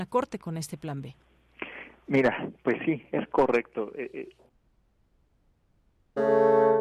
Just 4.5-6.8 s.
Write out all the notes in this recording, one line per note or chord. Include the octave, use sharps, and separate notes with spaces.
C#3 A3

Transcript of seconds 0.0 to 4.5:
la Corte con este plan B? Mira, pues sí, es correcto. Eh, eh,